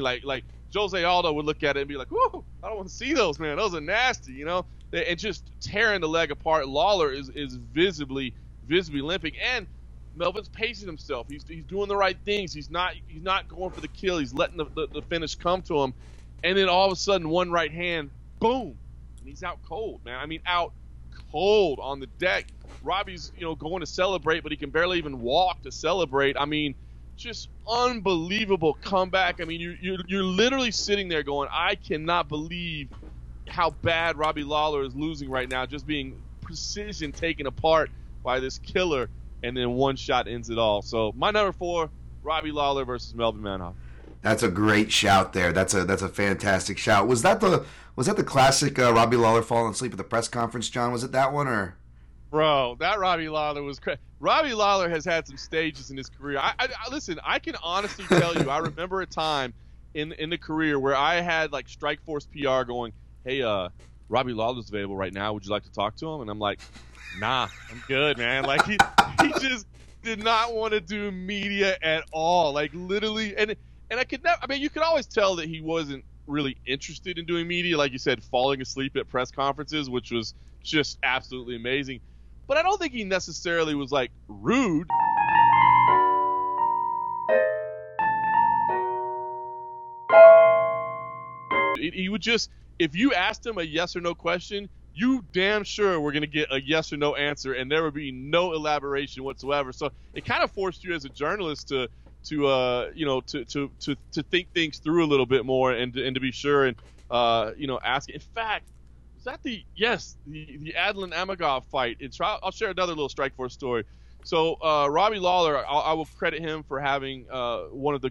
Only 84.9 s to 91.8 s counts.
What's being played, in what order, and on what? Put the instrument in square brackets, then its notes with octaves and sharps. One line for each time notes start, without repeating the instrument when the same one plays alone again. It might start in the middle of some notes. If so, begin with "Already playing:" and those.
Already playing: [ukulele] G5 [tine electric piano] A#5
[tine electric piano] A5
G#5
A5
A#5
C6
B5
C6
[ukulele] D4 F#4 A#4 D5 [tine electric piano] B5
[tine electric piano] A#5
[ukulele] A4 C5 D#5
[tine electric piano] A5
A5
A#5
[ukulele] F#4 B4 D#5
[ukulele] A#4 C#5 E5 G#5 [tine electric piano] C6
[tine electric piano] C#6
C6
[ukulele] D#4 G4 A#4 C#5 [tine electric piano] C6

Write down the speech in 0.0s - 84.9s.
Like like Jose Aldo would look at it and be like, "Whoa, I don't want to see those, man. Those are nasty," you know. And just tearing the leg apart. Lawler is is visibly visibly limping, and Melvin's pacing himself. He's, he's doing the right things. He's not he's not going for the kill. He's letting the, the, the finish come to him, and then all of a sudden, one right hand, boom, and he's out cold, man. I mean, out cold on the deck. Robbie's you know going to celebrate, but he can barely even walk to celebrate. I mean, just unbelievable comeback. I mean, you you're, you're literally sitting there going, I cannot believe how bad Robbie Lawler is losing right now, just being precision taken apart by this killer, and then one shot ends it all. So my number four, Robbie Lawler versus Melvin Manhoef. That's a great shout there. That's a that's a fantastic shout. Was that the was that the classic uh, Robbie Lawler falling asleep at the press conference, John? Was it that one or? Bro, that Robbie Lawler was cra- Robbie Lawler has had some stages in his career. I, I, I listen. I can honestly tell you, I remember a time in in the career where I had like Strike Force PR going, "Hey, uh, Robbie Lawler's available right now. Would you like to talk to him?" And I'm like, "Nah, I'm good, man." Like he he just did not want to do media at all. Like literally, and and I could never. I mean, you could always tell that he wasn't really interested in doing media. Like you said, falling asleep at press conferences, which was just absolutely amazing. But I don't think he necessarily was like rude.